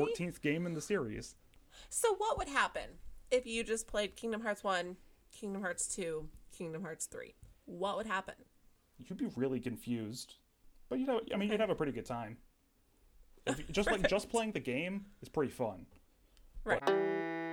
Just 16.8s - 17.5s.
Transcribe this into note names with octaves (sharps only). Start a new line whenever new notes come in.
C#3
E3 G3